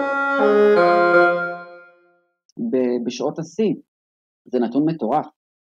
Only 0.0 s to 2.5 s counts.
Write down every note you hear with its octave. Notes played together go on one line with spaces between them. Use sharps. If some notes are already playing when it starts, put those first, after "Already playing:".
Already playing: C#4
G#3
F3
F3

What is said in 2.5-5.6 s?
בשעות השיא. זה נתון מטורף.